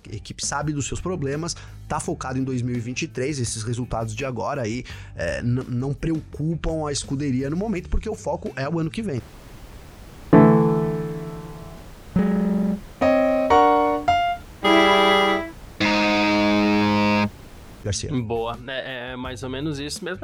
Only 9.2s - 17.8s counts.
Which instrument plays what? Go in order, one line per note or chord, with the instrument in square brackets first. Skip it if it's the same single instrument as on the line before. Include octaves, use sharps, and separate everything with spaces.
[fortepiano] D3 E3 A3
[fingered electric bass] F#3 G#3
[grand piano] C4 C#5 D#5
D4 A#4 F#5 A#5 C#6
F5
[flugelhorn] G3 [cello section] E4 [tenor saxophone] G#4
[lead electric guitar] G#2 D#4